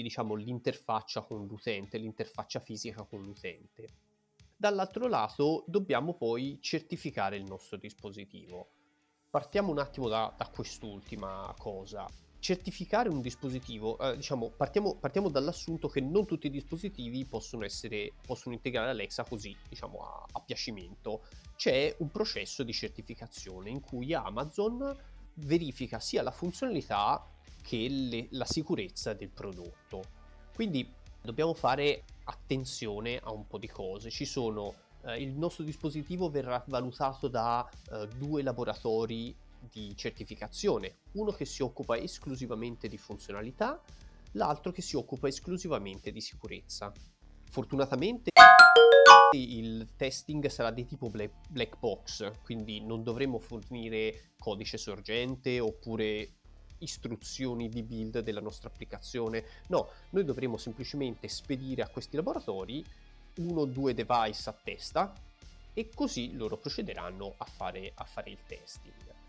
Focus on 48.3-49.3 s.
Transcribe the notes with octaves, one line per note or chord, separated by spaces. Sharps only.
F5 F#5 C6 D#6 F#6 G#6
F6
A#4
C#5
G#5 B5 C#6 D6 F#6